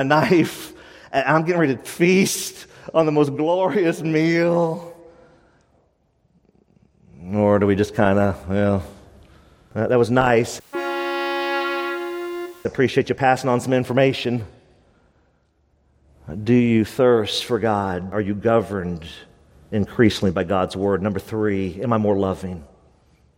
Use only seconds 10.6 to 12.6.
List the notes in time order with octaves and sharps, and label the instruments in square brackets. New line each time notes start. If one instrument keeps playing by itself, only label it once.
[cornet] C#4 [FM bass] F4